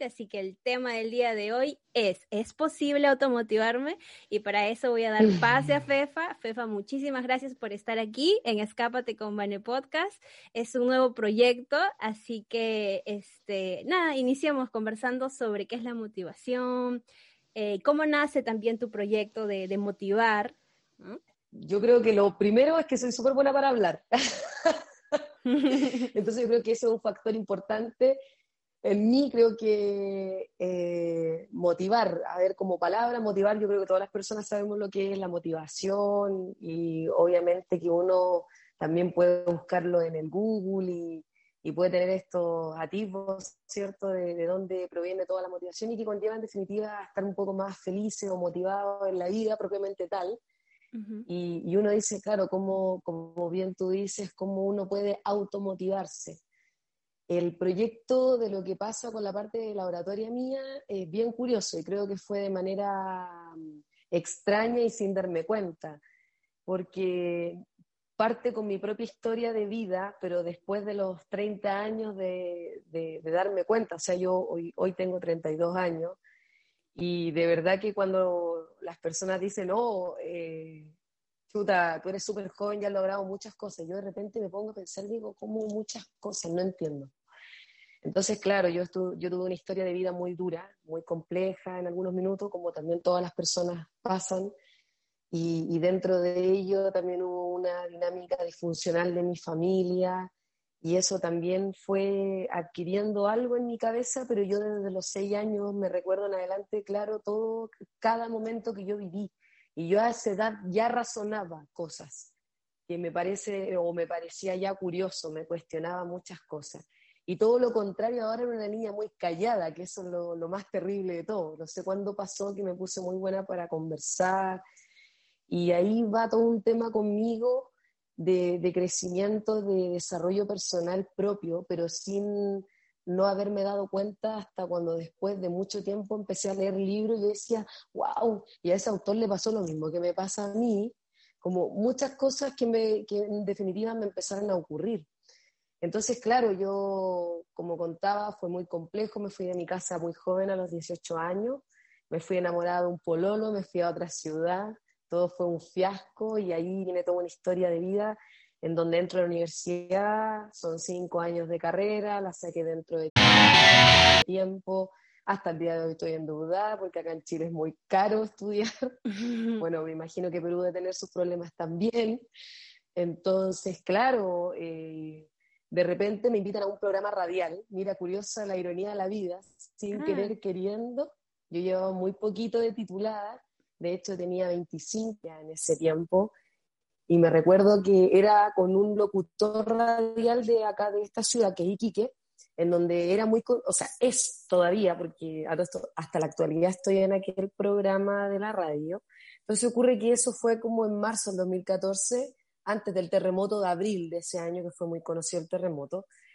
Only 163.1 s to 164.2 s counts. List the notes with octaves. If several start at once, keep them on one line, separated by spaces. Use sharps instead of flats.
G#2 B2 C4
C#5 A5
G3 F#4 E5
B2
D3 A#3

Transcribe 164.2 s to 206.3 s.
tiempo, hasta el día de hoy estoy en duda porque acá en Chile es muy caro estudiar. bueno, me imagino que Perú debe tener sus problemas también. Entonces, claro, eh, de repente me invitan a un programa radial. Mira, curiosa la ironía de la vida, sin ah. querer queriendo. Yo llevaba muy poquito de titulada de hecho tenía 25 en ese tiempo, y me recuerdo que era con un locutor radial de acá, de esta ciudad, que es Iquique, en donde era muy, o sea, es todavía, porque hasta la actualidad estoy en aquel programa de la radio. Entonces ocurre que eso fue como en marzo del 2014, antes del terremoto de abril de ese año, que fue muy conocido el terremoto,